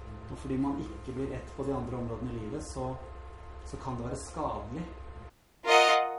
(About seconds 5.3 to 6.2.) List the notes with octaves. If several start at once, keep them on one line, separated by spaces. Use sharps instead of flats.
F4 A#4 D#5 F#5